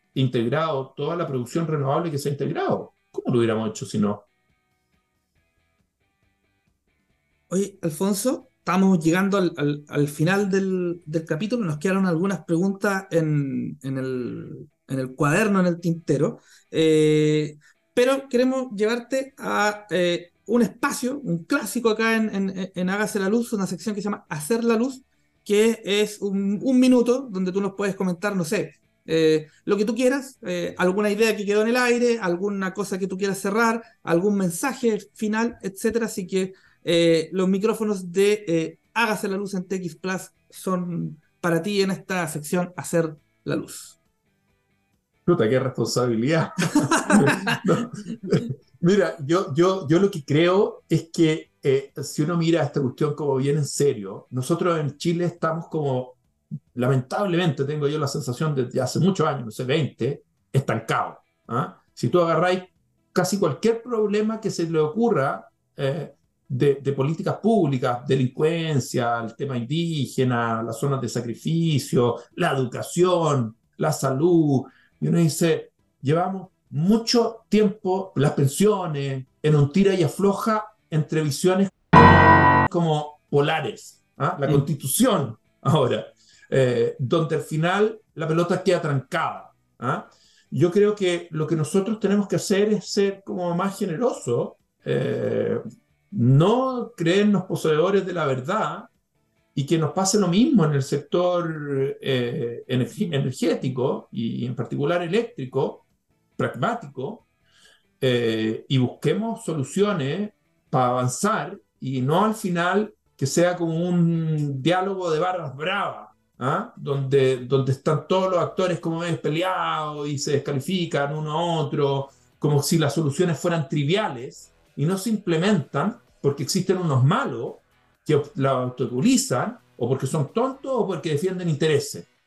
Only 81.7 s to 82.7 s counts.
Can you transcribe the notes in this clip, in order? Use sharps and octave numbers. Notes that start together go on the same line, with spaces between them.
F#1 B5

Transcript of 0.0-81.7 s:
integrado toda la producción renovable que se ha integrado. ¿Cómo lo hubiéramos hecho si no? Oye, Alfonso, estamos llegando al, final del, capítulo, nos quedaron algunas preguntas en, el, cuaderno, en el tintero, eh, pero queremos llevarte a eh, un espacio, un clásico acá en, en, Hágase la Luz, una sección que se llama Hacer la Luz, que es un, minuto donde tú nos puedes comentar, no sé, eh, lo que tú quieras, alguna idea que quedó en el aire, alguna cosa que tú quieras cerrar, algún mensaje final, etcétera. Así que eh, los micrófonos de eh, Hágase la luz en TX Plus son para ti en esta sección Hacer la luz. Puta, qué responsabilidad. Mira, yo, yo, yo lo que creo es que eh, si uno mira esta cuestión como bien en serio, nosotros en Chile estamos como, lamentablemente tengo yo la sensación desde hace muchos años, no sé, 20, estancados. ¿ah? Si tú agarráis casi cualquier problema que se le ocurra, de, políticas públicas, delincuencia, el tema indígena, las zonas de sacrificio, la educación, la salud. Y uno dice, llevamos mucho tiempo las pensiones en un tira y afloja entre visiones